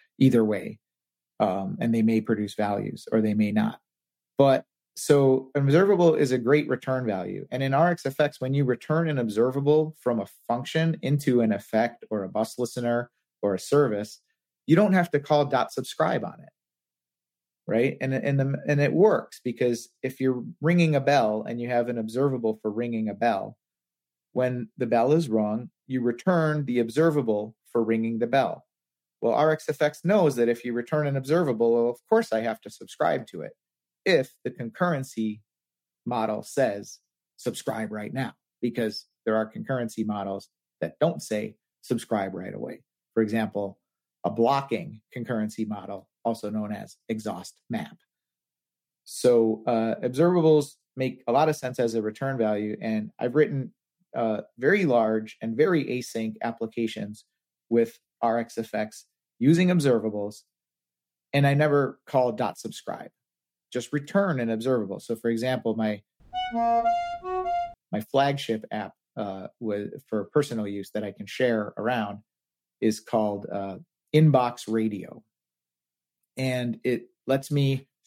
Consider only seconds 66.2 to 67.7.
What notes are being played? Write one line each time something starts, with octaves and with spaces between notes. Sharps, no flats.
F#5
A#3
F5
F#4
F5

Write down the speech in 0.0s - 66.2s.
either way, um, and they may produce values or they may not. But so observable is a great return value, and in RxFX, when you return an observable from a function into an effect or a bus listener or a service, you don't have to call dot subscribe on it. right? And and the and it works because if you're ringing a bell and you have an observable for ringing a bell, when the bell is rung, you return the observable for ringing the bell. Well, RxFX knows that if you return an observable, well, of course I have to subscribe to it. If the concurrency model says subscribe right now, because there are concurrency models that don't say subscribe right away. For example, a blocking concurrency model, also known as exhaust map. So uh, observables make a lot of sense as a return value, and I've written uh, very large and very async applications with RxFX using observables, and I never call dot subscribe. Just return an observable. So, for example, my